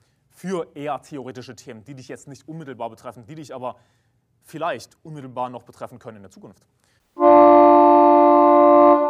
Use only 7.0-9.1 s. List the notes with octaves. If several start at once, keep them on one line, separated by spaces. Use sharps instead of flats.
D4 F4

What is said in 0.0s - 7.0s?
für eher theoretische Themen, die dich jetzt nicht unmittelbar betreffen, die dich aber vielleicht unmittelbar noch betreffen können in der Zukunft.